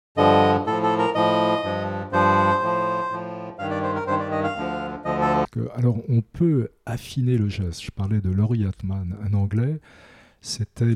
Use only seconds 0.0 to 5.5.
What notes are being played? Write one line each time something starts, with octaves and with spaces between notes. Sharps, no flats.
G2 D3 F3 D#5
A2 F3 A4
A4
A#4
A2 F3 D#5
G2 F3
G2 F3 C5
A2 F3
A2 F3
G2 D#3 F5
D5
C5
A#4
G2 D#3 C5
D5
D#5
F5
D2 D3 F3
D2 D3 F3 D#5
A4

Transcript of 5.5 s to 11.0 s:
que, alors, on peut affiner le geste. Je parlais de Laurie Atman, un anglais. C'était